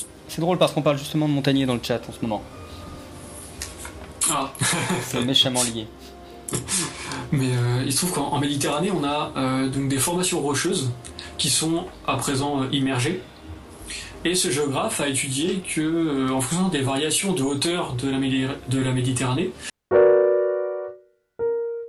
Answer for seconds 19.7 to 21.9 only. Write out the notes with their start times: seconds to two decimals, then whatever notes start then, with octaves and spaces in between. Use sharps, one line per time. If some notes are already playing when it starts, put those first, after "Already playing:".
19.91 F#4 A#4 B4 D5
21.39 A#4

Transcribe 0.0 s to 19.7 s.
c'est drôle parce qu'on parle justement de Montagnier dans le chat en ce moment. Ah. C'est méchamment lié. Mais euh, il se trouve qu'en en Méditerranée, on a euh, donc des formations rocheuses qui sont à présent euh, immergées. Et ce géographe a étudié que, euh, en fonction des variations de hauteur de la, Méditer- de la Méditerranée,